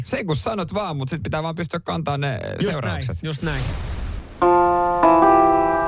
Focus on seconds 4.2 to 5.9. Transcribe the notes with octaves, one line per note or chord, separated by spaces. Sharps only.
F3
E3
G4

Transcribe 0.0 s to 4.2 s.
Se kun sanot vaan, mutta sitten pitää vaan pystyä kantaa ne Just seuraukset. näin, just näin.